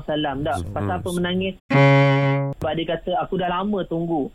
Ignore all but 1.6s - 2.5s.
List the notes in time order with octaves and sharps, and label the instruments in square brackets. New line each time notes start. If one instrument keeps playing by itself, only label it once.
[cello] C#3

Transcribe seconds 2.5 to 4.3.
Sebab dia kata, aku dah lama tunggu.